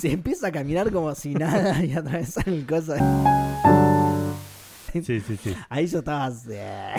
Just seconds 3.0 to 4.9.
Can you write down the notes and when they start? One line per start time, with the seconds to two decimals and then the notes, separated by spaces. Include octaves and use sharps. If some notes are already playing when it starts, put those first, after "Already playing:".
Already playing: C#2 C#3 F#3 G5
3.25 G#5
3.64 G2 D3 F#3 A5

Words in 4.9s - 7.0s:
Sí, sí, sí. Ahí yo estaba... "Se